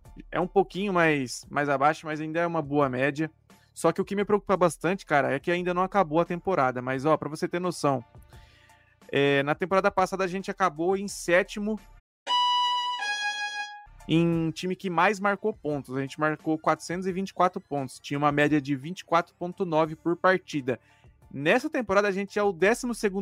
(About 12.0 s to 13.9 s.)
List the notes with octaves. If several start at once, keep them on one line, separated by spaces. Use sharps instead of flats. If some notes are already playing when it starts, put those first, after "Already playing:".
B5
G#5